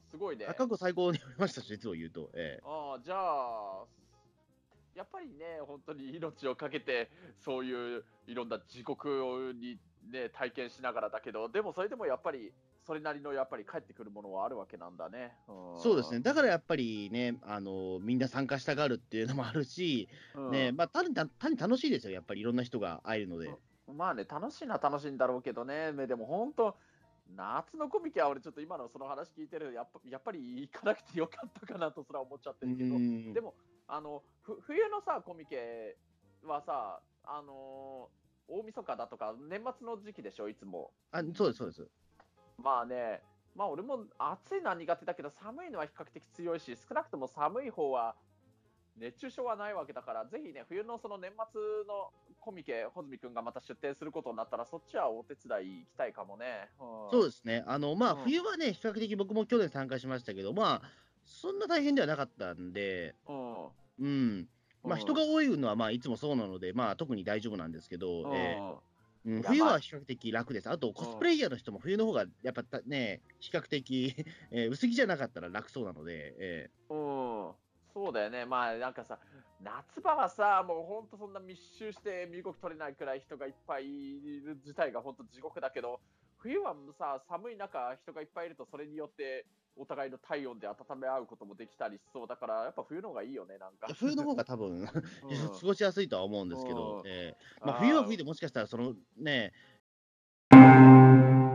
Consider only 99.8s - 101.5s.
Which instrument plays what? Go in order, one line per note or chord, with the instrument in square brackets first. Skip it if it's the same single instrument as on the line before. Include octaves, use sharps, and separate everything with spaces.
[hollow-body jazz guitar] C3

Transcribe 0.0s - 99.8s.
すごいね。過去最高に売れました実を言うと。ええ、あじゃあ、やっぱりね、本当に命を懸けて、そういういろんな地獄に、ね、体験しながらだけど、でもそれでもやっぱり、それなりのやっぱり帰ってくるものはあるわけなんだね。うん、そうですね、だからやっぱりね、あのみんな参加したがるっていうのもあるし、うん、ねまあ、単に単に楽しいですよ、やっぱりいろんな人が会えるので。まあね、楽しいのは楽しいんだろうけどね、でも本当、夏のコミケは俺ちょっと今のその話聞いてるやっぱやっぱり行かなくてよかったかなとすら思っちゃってるけど、でもあの冬のさコミケはさあのー、大晦日だとか年末の時期でしょいつも。あそうですそうです。まあねまあ俺も暑いのは苦手だけど寒いのは比較的強いし少なくとも寒い方は熱中症はないわけだから、ぜひね、冬のその年末のコミケ、穂積君がまた出店することになったら、そっちはお手伝い行きたいかもね。うん、そうですね、あのまあ、うん、冬はね、比較的僕も去年参加しましたけど、まあ、そんな大変ではなかったんで、うん、うん、まあ、人が多いのはまあいつもそうなので、まあ、特に大丈夫なんですけど、えーうん、冬は比較的楽です。あと、コスプレイヤーの人も冬の方がやっぱね、比較的、えー、薄着じゃなかったら楽そうなので、えー、うん。そうだよね、まあなんかさ、夏場はさ、もう本当そんな密集して身動き取れないくらい人がいっぱいいる自体が本当地獄だけど、冬はさ、寒い中、人がいっぱいいると、それによってお互いの体温で温め合うこともできたりしそうだから、やっぱ冬の方がいいよね、なんか。冬の方が多分、 うん、過ごしやすいとは思うんですけど、うん、えー、まあ、冬は冬でもしかしたら、そのね、